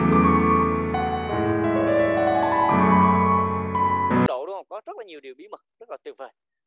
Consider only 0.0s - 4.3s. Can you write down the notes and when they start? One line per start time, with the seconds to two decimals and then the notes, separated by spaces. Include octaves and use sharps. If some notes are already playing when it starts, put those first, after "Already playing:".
Already playing: E2 C#3 F#3 A3 D6
0.12 D6
0.24 C#6
0.94 F#5
1.29 A2 G#3
1.64 E5
1.76 C#5
1.87 D5
1.99 E5
2.17 F#5
2.27 F#5
2.35 G#5
2.43 A5
2.52 B5
2.69 F#2 C#3 F#3 A3 D6
2.80 C#6
2.92 B5
3.03 C#6
3.75 B5
4.10 B2 F#3